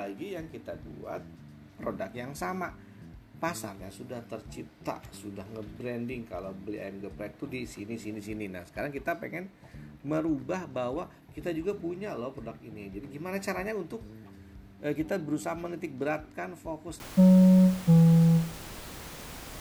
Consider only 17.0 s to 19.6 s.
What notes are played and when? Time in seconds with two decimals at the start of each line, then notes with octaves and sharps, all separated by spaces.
17.17 F#3
17.87 E3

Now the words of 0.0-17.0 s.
lagi yang kita buat produk yang sama. Pasarnya sudah tercipta sudah nge-branding. Kalau beli ayam geprek tuh di sini sini sini. Nah sekarang kita pengen merubah bahwa kita juga punya loh produk ini. Jadi gimana caranya untuk eh, kita berusaha menitik beratkan fokus